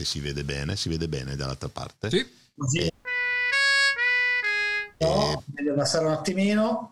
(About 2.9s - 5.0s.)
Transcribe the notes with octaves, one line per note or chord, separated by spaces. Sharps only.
B4
C#5
B4
G#4